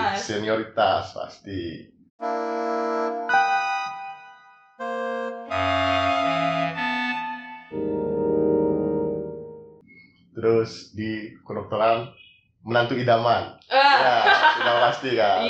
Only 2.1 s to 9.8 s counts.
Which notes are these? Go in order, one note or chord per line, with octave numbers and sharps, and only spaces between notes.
A#3 D4 E4
G5 B5 D#6 F#6
A#3 C5
F#2 C#4 E5 F5 D#6
E3
B3 A5
A1 D#2 G#2 G3 D#4 A#4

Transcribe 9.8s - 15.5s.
terus di kedokteran menantu idaman. Ah. Ya sudah pasti kan?